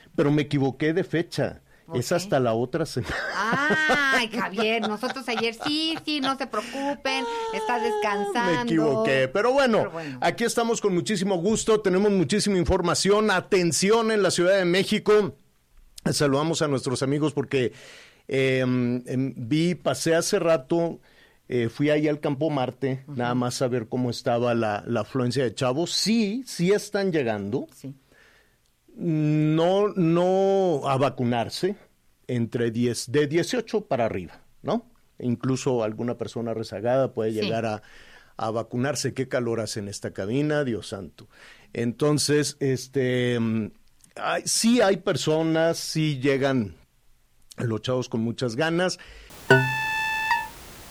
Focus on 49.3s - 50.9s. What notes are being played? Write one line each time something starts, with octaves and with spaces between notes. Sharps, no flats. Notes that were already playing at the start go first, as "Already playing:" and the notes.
C3 A5 A#5 F#6
A#5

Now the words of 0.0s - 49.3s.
Pero me equivoqué de fecha. ¿Por Es hasta la otra semana. Ay, Javier, nosotros ayer sí, sí, no se preocupen, estás descansando. Me equivoqué, pero bueno, Pero bueno. aquí estamos con muchísimo gusto, tenemos muchísima información, atención en la Ciudad de México. Saludamos a nuestros amigos porque eh, em, vi, pasé hace rato, eh, fui ahí al Campo Marte, nada más a ver cómo estaba la, la afluencia de chavos. Sí, sí están llegando, Sí. no, no a vacunarse, entre 10, de 18 para arriba, ¿no? Incluso alguna persona rezagada puede Sí. llegar a, a vacunarse. Qué calor hace en esta cabina, Dios santo. Entonces, este, mm, hay- sí hay personas, sí llegan los chavos con muchas ganas.